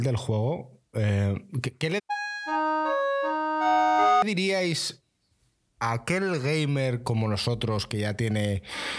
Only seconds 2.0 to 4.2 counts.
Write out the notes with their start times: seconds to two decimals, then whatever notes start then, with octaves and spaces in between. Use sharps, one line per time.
2.10 G#5
2.47 D#4
2.85 C#5
3.23 D#4
3.61 F#5
3.98 G#4